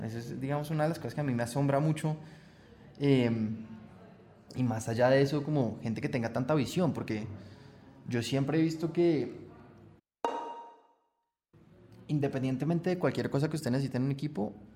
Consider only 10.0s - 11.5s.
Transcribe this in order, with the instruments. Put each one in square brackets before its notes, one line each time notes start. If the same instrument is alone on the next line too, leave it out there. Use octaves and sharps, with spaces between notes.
[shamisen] A#5